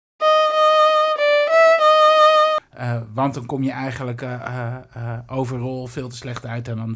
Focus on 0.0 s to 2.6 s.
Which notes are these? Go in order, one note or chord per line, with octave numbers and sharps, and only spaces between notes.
D#5
D#5
D5
E5
D#5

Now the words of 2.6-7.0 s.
Uh, want dan kom je eigenlijk uh, uh, overal veel te slecht uit en dan